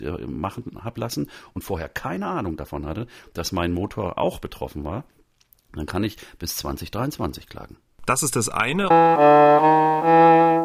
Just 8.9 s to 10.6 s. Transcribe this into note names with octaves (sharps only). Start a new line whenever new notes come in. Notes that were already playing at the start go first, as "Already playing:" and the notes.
Already playing: E3
D3
D#3
E3